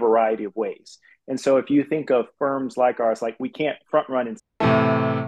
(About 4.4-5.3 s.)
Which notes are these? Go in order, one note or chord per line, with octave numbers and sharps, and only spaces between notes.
A2 C3 E3 A3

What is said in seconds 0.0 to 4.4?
variety of ways. And so if you think of firms like ours, like we can't front run and